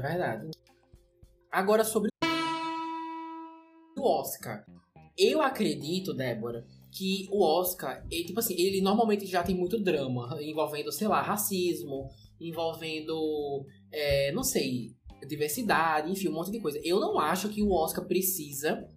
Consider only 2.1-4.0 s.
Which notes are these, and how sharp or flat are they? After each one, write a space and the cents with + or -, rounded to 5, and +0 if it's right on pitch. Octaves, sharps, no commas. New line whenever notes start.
E4 -20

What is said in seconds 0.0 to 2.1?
verdade. Agora sobre